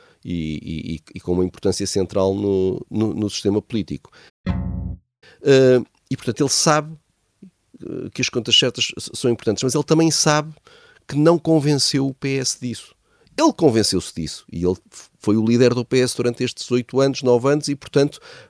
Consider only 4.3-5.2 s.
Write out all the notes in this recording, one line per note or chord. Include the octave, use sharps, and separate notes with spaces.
B1 F2 G#2 F#3